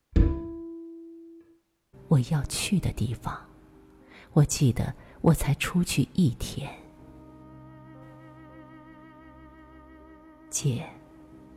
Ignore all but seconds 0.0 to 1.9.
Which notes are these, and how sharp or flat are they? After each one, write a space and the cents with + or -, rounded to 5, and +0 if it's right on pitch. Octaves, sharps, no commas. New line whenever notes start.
E4 +15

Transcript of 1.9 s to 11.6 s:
我要去的地方，我记得我才出去一天。姐，